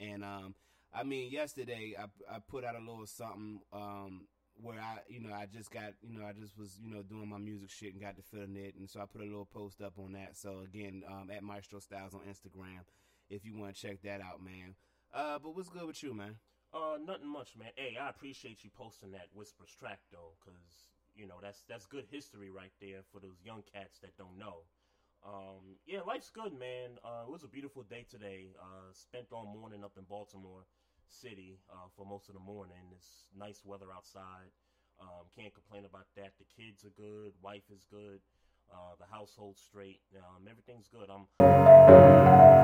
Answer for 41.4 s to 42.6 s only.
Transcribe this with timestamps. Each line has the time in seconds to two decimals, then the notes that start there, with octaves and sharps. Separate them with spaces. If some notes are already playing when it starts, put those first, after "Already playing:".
Already playing: F#2 C#3 F#3 C#4 G#4
41.66 E5
41.87 F#2 C#3 F#3 C#4 G#4 C#5
42.26 F#5
42.40 E5